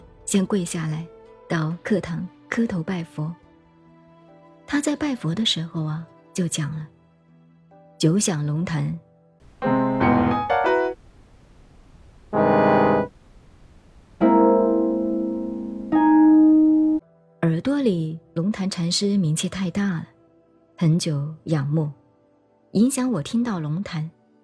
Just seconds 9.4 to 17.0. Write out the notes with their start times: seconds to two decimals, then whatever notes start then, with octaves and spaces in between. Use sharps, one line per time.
9.62 C3 G#3 C4
10.00 F1 E2 G#2 B2 G5 C#7
10.31 G#5 D#6
10.49 A#4 C#5 D5 F5 F#5 A5
10.64 E4 F#4 B4 A#5
12.34 G2 C3 D#3 G#3 B4
14.20 G#3 A#3 C4 E4
15.92 D#4 G#5